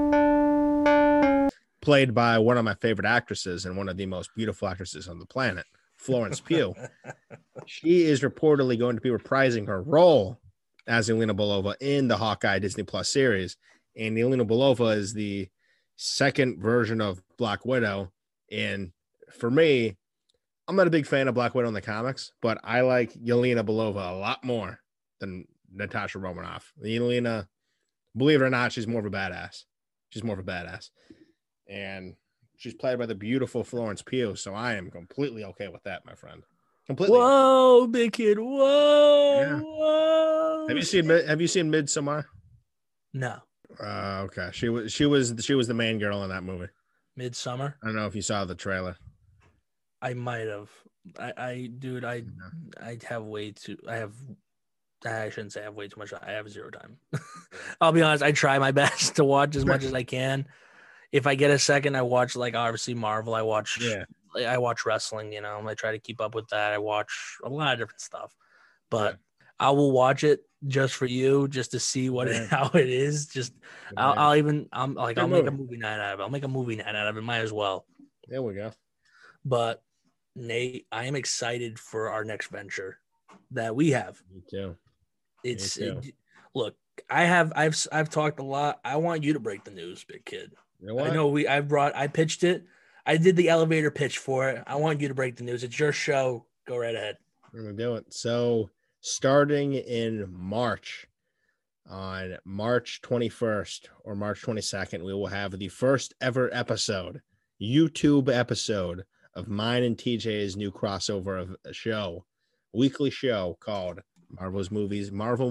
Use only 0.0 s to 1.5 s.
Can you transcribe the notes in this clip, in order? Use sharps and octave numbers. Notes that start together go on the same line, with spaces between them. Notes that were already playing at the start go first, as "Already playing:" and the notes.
Already playing: D4
D4
D4
C#4